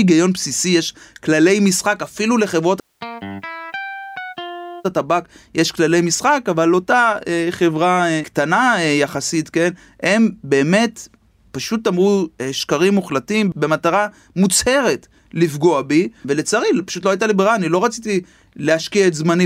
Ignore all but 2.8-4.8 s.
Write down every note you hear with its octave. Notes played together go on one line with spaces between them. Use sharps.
A#3
G2
E4
G5
F#5
F4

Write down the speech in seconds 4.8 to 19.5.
הטבק יש כללי משחק, אבל אותה אה, חברה אה, קטנה אה, יחסית, כן, הם באמת פשוט אמרו אה, שקרים מוחלטים במטרה מוצהרת לפגוע בי, ולצערי פשוט לא הייתה לי ברירה, אני לא רציתי להשקיע את זמני